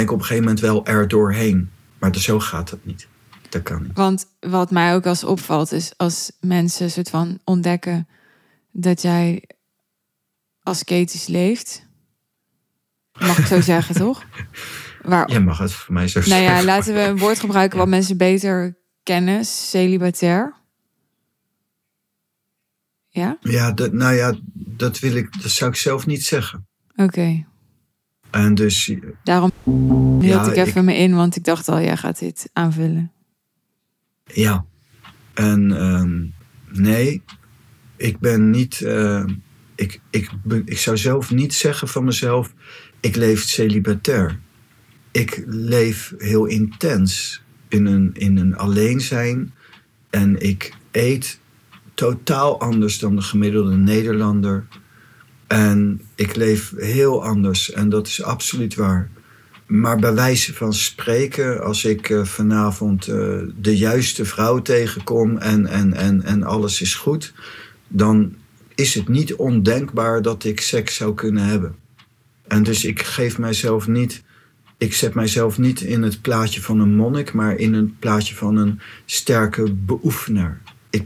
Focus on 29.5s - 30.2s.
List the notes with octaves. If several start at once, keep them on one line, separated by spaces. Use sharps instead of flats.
C2
C2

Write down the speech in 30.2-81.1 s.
hield Ja, ik even me in, want ik dacht al, jij gaat dit aanvullen. Ja. En ehm, nee, ik ben niet. eh, ik, ik, ik zou zelf niet zeggen van mezelf: ik leef celibatair. Ik leef heel intens in een, in een alleen zijn. En ik eet totaal anders dan de gemiddelde Nederlander. En ik leef heel anders en dat is absoluut waar. Maar bij wijze van spreken, als ik eh, vanavond eh, de juiste vrouw tegenkom en, en, en, en alles is goed, dan is het niet ondenkbaar dat ik seks zou kunnen hebben. En dus ik geef mijzelf niet, ik zet mijzelf niet in het plaatje van een monnik, maar in het plaatje van een sterke beoefenaar. Ik